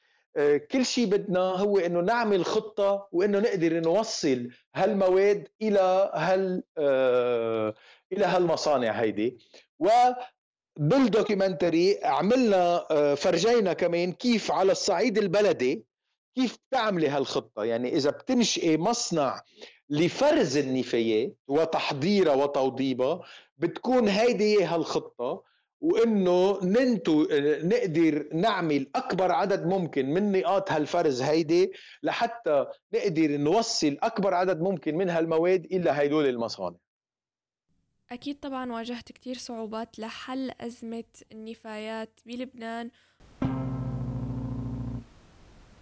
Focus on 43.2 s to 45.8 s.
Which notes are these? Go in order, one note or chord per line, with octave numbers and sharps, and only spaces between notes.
A#1 C3 C4